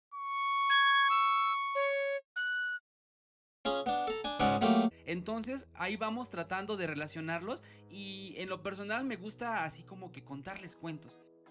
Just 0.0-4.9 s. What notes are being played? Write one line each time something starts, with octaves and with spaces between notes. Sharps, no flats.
C#6
G#6
E6
C#5
F#6
C#4 F4 G#4
B3 D4
A4 A#5
D4 G#5
C#2 G#2 G#3 C#4 D5 F#5
F#3 A3 A#3 F4 G4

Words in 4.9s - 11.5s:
Entonces ahí vamos tratando de relacionarlos y en lo personal me gusta así como que contarles cuentos.